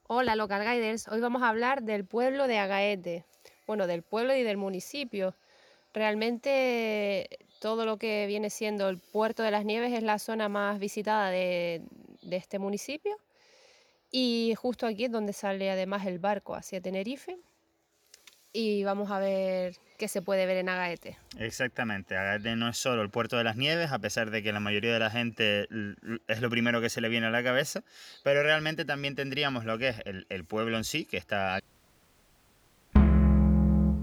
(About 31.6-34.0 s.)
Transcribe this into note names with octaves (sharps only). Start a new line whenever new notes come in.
C#2 E3 G#3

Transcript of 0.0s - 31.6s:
Hola Local Guiders, hoy vamos a hablar del pueblo de Agaete, bueno, del pueblo y del municipio. Realmente todo lo que viene siendo el puerto de las nieves es la zona más visitada de, este municipio. Y justo aquí es donde sale además el barco hacia Tenerife. Y vamos a ver qué se puede ver en Agaete. Exactamente, Agaete no es solo el puerto de las nieves, a pesar de que la mayoría de la gente es lo primero que se le viene a la cabeza, pero realmente también tendríamos lo que es el, el, pueblo en sí, que está a